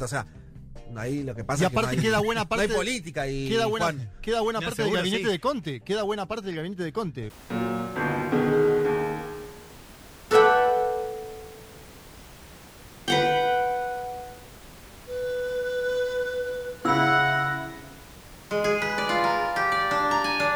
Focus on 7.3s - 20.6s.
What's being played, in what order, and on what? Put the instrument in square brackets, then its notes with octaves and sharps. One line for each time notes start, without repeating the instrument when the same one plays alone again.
[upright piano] A#2 [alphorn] F#3
[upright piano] G1 D#2 [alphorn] B2
[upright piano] B2 D3 D#3 [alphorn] G#4
[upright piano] D#2
[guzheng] A4 B4 D5 E5 F#5 G5
[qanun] B4 F#5 G5
[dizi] B4
[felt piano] C#3 [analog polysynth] E4 A#6 [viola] F#5
[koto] G#3
G#4
B4
D5
F4
A#4
G4
D5
D4
A#5
G#5
D4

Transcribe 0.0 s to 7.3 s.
O sea, ahí lo que pasa Y es que aparte no hay- queda buena parte. No hay política y. Queda buena, Juan, queda buena parte del gabinete sí. de Conte. Queda buena parte del gabinete de Conte.